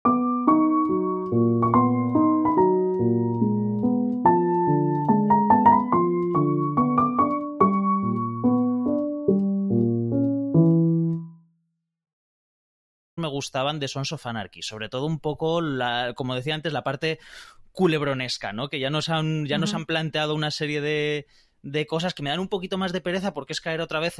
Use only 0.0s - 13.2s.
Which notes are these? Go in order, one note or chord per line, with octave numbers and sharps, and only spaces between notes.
B3 D6
D#4 C#6
F#3
A#2
C#6
B3 C6
D#4
B5
F#3 A#5
A#2
G#3
B3
F3 A5
D3
G#3 A5
A#5
B3 A5
A#5
B5
F3 C6
D3 C#6
B3 C#6
D6
D4 C#6
G3 C#6
A#2
B3
D4
G3
A#2
C#4
E3